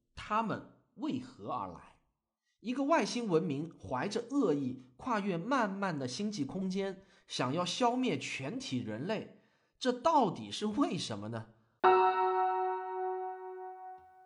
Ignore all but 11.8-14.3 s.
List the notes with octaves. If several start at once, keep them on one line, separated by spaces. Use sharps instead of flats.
F#4 A#5 E6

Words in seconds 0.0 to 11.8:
他们为何而来？一个外星文明怀着恶意，跨越漫漫的星际空间，想要消灭全体人类，这到底是为什么呢？